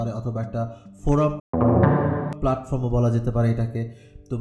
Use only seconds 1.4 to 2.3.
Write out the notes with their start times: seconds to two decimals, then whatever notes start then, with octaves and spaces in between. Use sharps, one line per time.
1.53 E2
1.61 A#2
1.68 F2
1.76 F#2
1.83 D3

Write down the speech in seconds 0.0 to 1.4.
পারে অথবা একটা ফোরাম